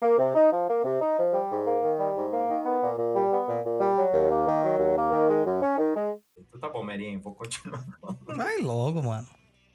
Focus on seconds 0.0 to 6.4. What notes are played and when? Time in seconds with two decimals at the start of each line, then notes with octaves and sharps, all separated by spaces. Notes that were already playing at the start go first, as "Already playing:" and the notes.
0.02 A#3
0.19 C3
0.35 D#4
0.52 F3
0.69 A#3
0.84 C3
1.01 D#4
1.18 F3
1.34 G3
1.51 G#2
1.67 A#3
1.83 D#3
2.00 G3
2.16 G#2
2.33 A#3
2.49 D#3
2.66 B3
2.82 A#2
2.99 A#2
3.16 G3
3.32 B3
3.48 A#2
3.64 A#2
3.81 G3
3.97 F#3
4.14 D#2
4.31 A#3
4.47 D#3
4.64 F#3
4.79 D#2
4.96 A#3
5.12 D#3
5.30 G#3
5.45 F#2
5.62 C#4
5.78 D#3
5.95 G#3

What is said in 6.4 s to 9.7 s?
Então tá bom, Ann, vou continuar. Vai logo, mano.